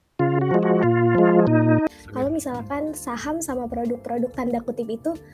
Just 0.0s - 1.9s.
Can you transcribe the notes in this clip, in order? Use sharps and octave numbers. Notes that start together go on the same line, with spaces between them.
C#3 F4
F#4
F3 G#3
F#4
A#2 F4
F3 G#3
A#2 D#4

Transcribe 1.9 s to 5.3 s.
Kalau sebagai misalkan saham sama produk-produk tanda kutip itu